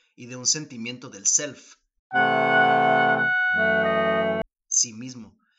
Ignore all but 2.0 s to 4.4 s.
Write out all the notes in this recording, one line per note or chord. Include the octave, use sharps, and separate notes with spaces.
C3 E3 A3 F#5
F#5
F#2 E3 A3
D#5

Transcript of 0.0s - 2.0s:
y de un sentimiento del self,